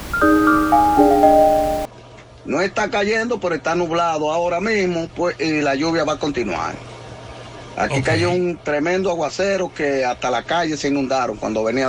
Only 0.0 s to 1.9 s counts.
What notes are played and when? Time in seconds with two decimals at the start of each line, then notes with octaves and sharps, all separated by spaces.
0.13 F6
0.21 D#4 G#4 D5 D#6 G6
0.47 D6 F6
0.72 F5 G#5
0.97 D4 G#4 D5 G5
1.10 F5
1.23 D#5 G5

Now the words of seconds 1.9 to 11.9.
No está cayendo, pero está nublado ahora mismo, pues, y la lluvia va a continuar. Aquí cayó un tremendo aguacero que hasta la calle se inundaron cuando venía